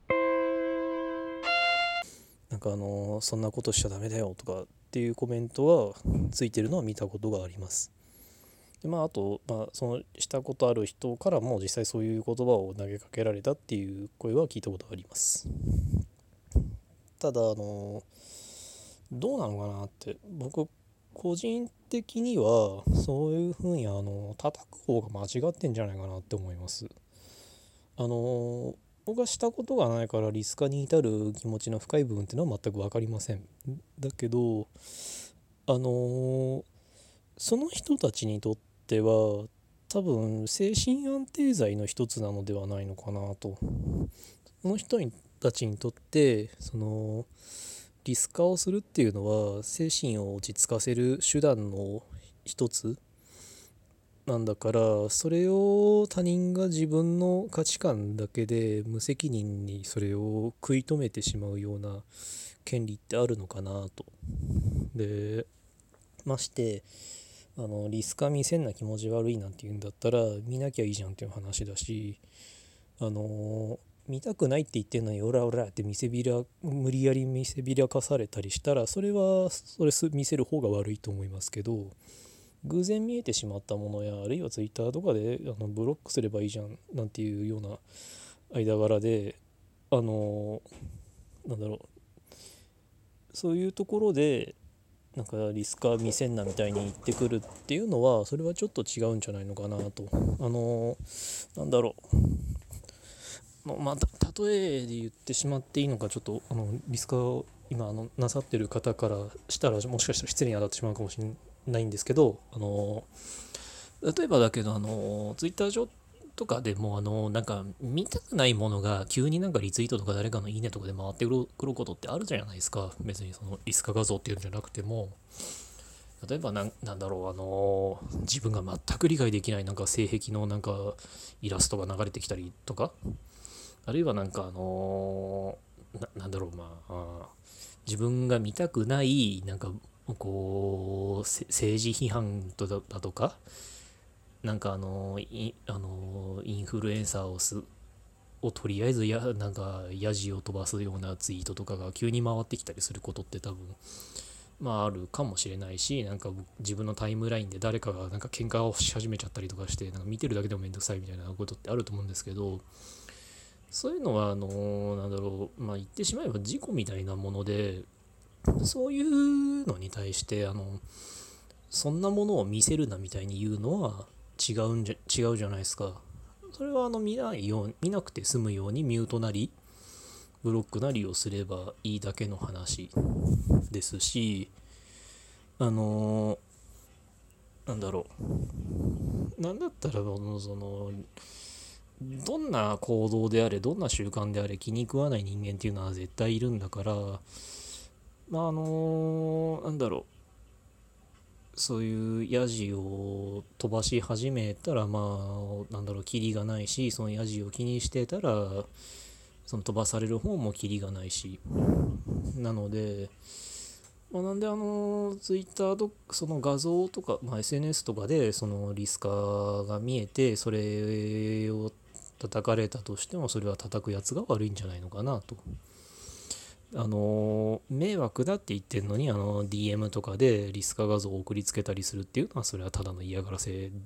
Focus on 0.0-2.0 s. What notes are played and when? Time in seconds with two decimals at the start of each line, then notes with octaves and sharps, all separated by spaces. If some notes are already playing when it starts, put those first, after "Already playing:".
0.10 E4 C5
1.43 F5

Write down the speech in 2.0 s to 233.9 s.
なんかあのそんなことしちゃダメだよとかっていうコメントがついてるのは見たことがあります。でまああと、まあ、そのしたことある人からも実際そういう言葉を投げかけられたっていう声は聞いたことがあります。ただあのどうなのかなって僕個人的にはそういうふうにあの叩く方が間違ってんじゃないかなって思います。あの僕はしたことがないからリスカに至る気持ちの深い部分っていうのは全く分かりません。だけどあのその人たちにとっては多分精神安定剤の一つなのではないのかなと。その人にたちにとってそのリスカをするっていうのは精神を落ち着かせる手段の一つなんだからそれを他人が自分の価値観だけで無責任にそれを食い止めてしまうような権利ってあるのかなと。でましてあのリスカ見せんな気持ち悪いなんて言うんだったら見なきゃいいじゃんっていう話だしあの見たくないって言ってんのにオラオラって見せびら無理やり見せびらかされたりしたらそれはそれ見せる方が悪いと思いますけど偶然見えてしまったものやあるいはツイッターとかであのブロックすればいいじゃんなんていうような間柄であのなんだろうそういうところでなんかリスカー見せんなみたいに言ってくるっていうのはそれはちょっと違うんじゃないのかなと。あのなんだろう。ままあ、例えで言ってしまっていいのかちょっとあのリスカを今あのなさってる方からしたらもしかしたら失礼に当たってしまうかもしれないんですけどあの例えばだけどあのツイッター上とかでもあのなんか見たくないものが急になんかリツイートとか誰かのいいねとかで回ってくることってあるじゃないですか。別にそのリスカ画像っていうんじゃなくても。例えばなんなんだろうあの自分が全く理解できないなんか性癖のなんかイラストが流れてきたりとか。あるいはなんかあのななんだろうまあ自分が見たくないなんかこう政治批判とだとかなんかあのイあのインフルエンサーをすをとりあえずやなんかヤジを飛ばすようなツイートとかが急に回ってきたりすることって多分まああるかもしれないしなんか自分のタイムラインで誰かがなんか喧嘩をし始めちゃったりとかしてなんか見てるだけでもめんどくさいみたいなことってあると思うんですけどそういうのは、あの、なんだろう、まあ言ってしまえば事故みたいなもので、そういうのに対して、あの、そんなものを見せるなみたいに言うのは違うんじゃ、違うじゃないですか。それはあの見ないよう見なくて済むようにミュートなりブロックなりをすればいいだけの話ですしあのなんだろうなんだったらそのどんな行動であれどんな習慣であれ気に食わない人間っていうのは絶対いるんだからまああのなんだろう。そういうヤジを飛ばし始めたらまあなんだろうキリがないしそのヤジを気にしてたらその飛ばされる方もキリがないし。なので まあ、なんであのツイッターとその画像とか、まあ、SNS とかでそのリスカ が見えてそれを叩かれたとしてもそれは叩くやつが悪いんじゃないのかなと。あの迷惑だって言ってるのにあの DM とかでリスカ画像を送りつけたりするっていうのはそれはただの嫌がらせ